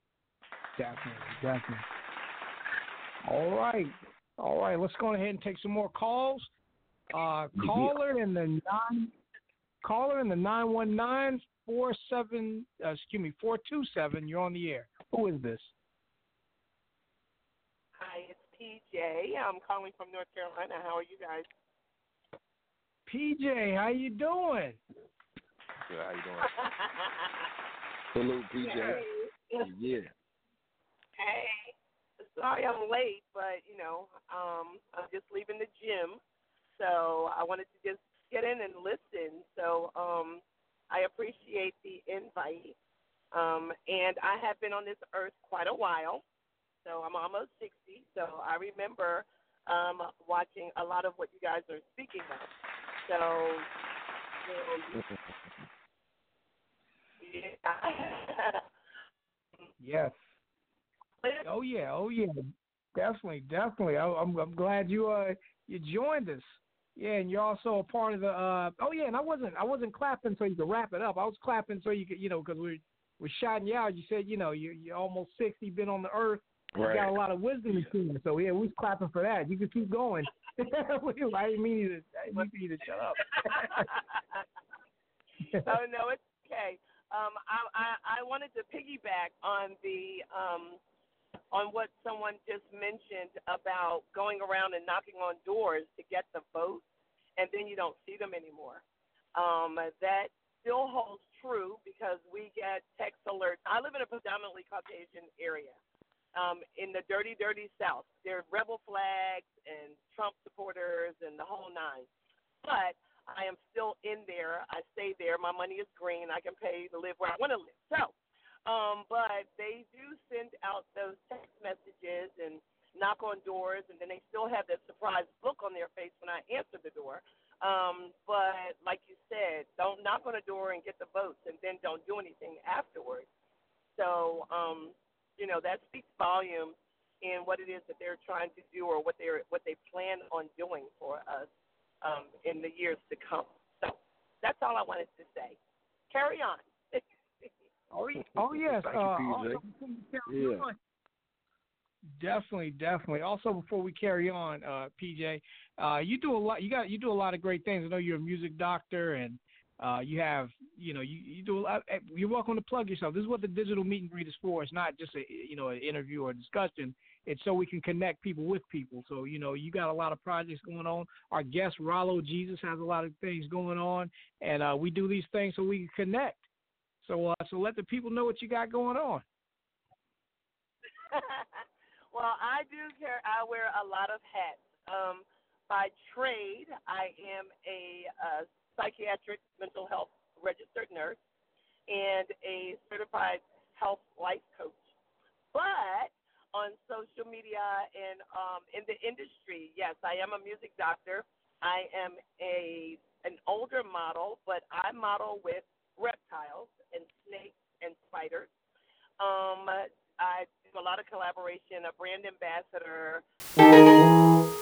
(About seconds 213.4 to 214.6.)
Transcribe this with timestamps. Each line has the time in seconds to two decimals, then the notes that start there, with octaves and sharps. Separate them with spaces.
213.59 D#3 G4 A4
213.72 G#4 A#4
213.86 G#4 A#4
214.00 E3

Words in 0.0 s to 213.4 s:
Definitely, definitely. All right, all right. Let's go ahead and take some more calls. Uh, caller in the nine, caller in the nine one nine four seven. Uh, excuse me, four two seven. You're on the air. Who is this? Hi, it's PJ. I'm calling from North Carolina. How are you guys? PJ. How you doing? Good. How you doing? Hello, PJ. Hey. Yeah. Hey. Sorry I'm late, but you know, um, I'm just leaving the gym, so I wanted to just get in and listen. So um, I appreciate the invite, um, and I have been on this earth quite a while. So I'm almost 60. So I remember um, watching a lot of what you guys are speaking of. So yeah. Yes. Oh yeah. Oh yeah. Definitely. Definitely. I, I'm I'm glad you uh you joined us. Yeah, and you're also a part of the. uh Oh yeah, and I wasn't I wasn't clapping so you could wrap it up. I was clapping so you could you know because we're. we're shouting you out. You said you know you you're almost sixty, been on the earth You got a lot of wisdom in you. So yeah, we was clapping for that. You can keep going. I didn't mean you to. I didn't mean you to shut up. oh no, it's okay. Um, I, I I wanted to piggyback on the um, on what someone just mentioned about going around and knocking on doors to get the vote, and then you don't see them anymore. Um, that still holds true because we get text alerts. I live in a predominantly Caucasian area. Um, in the dirty, dirty South, there are rebel flags and Trump supporters and the whole nine. But I am still in there. I stay there. My money is green. I can pay to live where I want to live. So, um, but they do send out those text messages and knock on doors, and then they still have that surprised look on their face when I answer the door. Um, but like you said, don't knock on a door and get the votes, and then don't do anything afterwards. So, um, you know, that speaks volumes in what it is that they're trying to do or what they're what they plan on doing for us um, in the years to come. So that's all I wanted to say. Carry on. oh, oh yes. Thank uh, you, also, Yeah. Definitely, definitely. Also, before we carry on, uh, PJ, uh, you do a lot. You got you do a lot of great things. I know you're a music doctor, and uh, you have you know you, you do a lot. eh, You're welcome to plug yourself. This is what the digital meet and greet is for. It's not just a you know an interview or a discussion. It's so we can connect people with people. So you know you got a lot of projects going on. Our guest Rallo Gesus has a lot of things going on, and uh, we do these things so we can connect. So uh, so let the people know what you got going on. well, I do care. I wear a lot of hats. Um, by trade, I am a, uh psychiatric mental health registered nurse and a certified health life coach. But on social media and um, in the industry, yes, I am a music doctor. I am a an older model, but I model with reptiles and snakes and spiders. Um, I do a lot of collaboration, a brand ambassador.